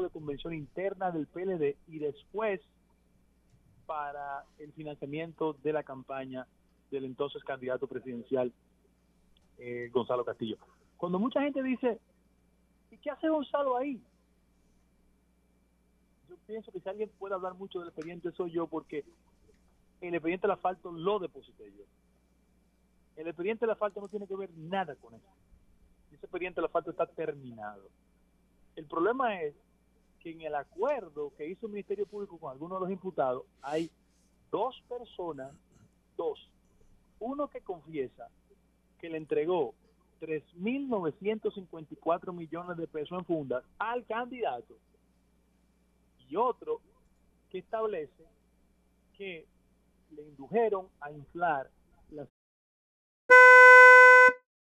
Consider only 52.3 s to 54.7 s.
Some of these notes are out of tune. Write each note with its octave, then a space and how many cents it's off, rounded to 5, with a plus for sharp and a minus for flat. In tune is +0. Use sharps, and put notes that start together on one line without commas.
B4 +35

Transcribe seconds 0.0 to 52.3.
de convención interna del PLD y después para el financiamiento de la campaña del entonces candidato presidencial eh, Gonzalo Castillo. Cuando mucha gente dice, ¿y qué hace Gonzalo ahí? Yo pienso que si alguien puede hablar mucho del expediente soy yo porque el expediente del asfalto lo deposité yo. El expediente del asfalto no tiene que ver nada con eso. Ese expediente del asfalto está terminado. El problema es que en el acuerdo que hizo el Ministerio Público con algunos de los imputados hay dos personas, dos. Uno que confiesa que le entregó 3.954 millones de pesos en fundas al candidato y otro que establece que le indujeron a inflar las